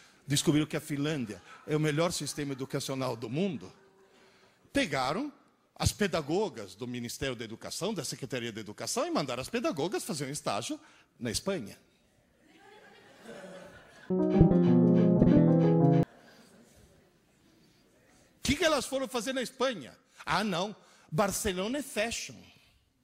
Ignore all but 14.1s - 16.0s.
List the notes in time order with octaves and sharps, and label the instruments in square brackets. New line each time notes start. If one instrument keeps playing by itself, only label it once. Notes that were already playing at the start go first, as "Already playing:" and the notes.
Already playing: [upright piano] F#3
D#4
G3
[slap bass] E3
[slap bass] F3 [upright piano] C4
[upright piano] B2
G#3
G#3
B2
[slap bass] E3
F3
[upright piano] D4
[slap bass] E3
[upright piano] C4
G#4
C#3